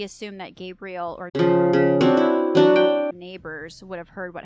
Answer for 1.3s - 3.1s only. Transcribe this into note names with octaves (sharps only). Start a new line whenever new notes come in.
C#3 F3
C#3
C4 D4 F#4 C#5
E4
F#3 D4 F#4
G5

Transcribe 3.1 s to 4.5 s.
neighbors would have heard what